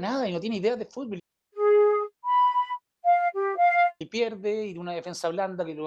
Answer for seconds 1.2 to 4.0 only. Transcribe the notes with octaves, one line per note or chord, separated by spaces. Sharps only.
G#4
B5
F5
G4
F5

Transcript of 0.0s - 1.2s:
nada y no tiene ideas de fútbol